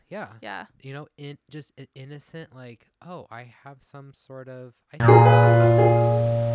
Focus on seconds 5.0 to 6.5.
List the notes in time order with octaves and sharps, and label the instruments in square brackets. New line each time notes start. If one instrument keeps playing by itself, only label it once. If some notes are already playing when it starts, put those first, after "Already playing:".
Already playing: [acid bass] A#2
[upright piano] G#4
B4
F4
F4
G#4